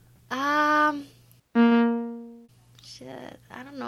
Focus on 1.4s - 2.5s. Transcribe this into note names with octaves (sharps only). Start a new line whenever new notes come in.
A#3